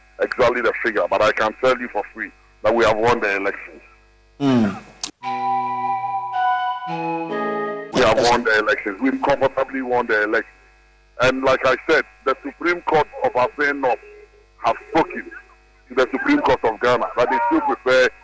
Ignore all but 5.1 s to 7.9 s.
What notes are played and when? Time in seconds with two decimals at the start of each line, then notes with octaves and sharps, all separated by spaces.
5.24 B2 G5 B5
6.34 F#5 B5
6.88 E3 G#5
7.29 A3 C#4 G#4 D#5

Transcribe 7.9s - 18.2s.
We have won the elections. We've comfortably won the elections. And like I said, the Supreme Court of Assin North have spoken to the Supreme Court of Ghana that they still prefer